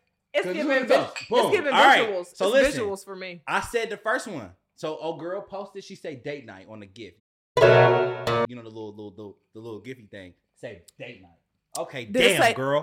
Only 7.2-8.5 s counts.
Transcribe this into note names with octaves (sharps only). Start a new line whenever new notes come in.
B4
B2 F#3 A3 A#4
A#2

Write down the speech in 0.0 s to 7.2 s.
It's giving, you vis- go, boom. it's giving All right. visuals. So it's listen. visuals for me. I said the first one. So old girl posted, she say date night on the gift.